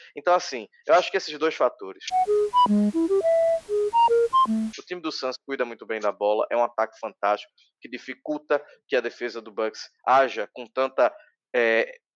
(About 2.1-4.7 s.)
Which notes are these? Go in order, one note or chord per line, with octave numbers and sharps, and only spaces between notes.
F#5
G#4
B5
G#3
E4
G4
E5
G#4
A#5
A#4
C6
A3